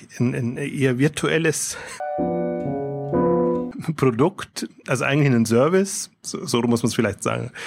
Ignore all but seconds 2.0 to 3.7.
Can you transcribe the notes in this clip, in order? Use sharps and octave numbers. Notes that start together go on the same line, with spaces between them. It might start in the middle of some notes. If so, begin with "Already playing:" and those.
Already playing: D5 F#5
F3 B3 D4
C#3
F3 B3 D4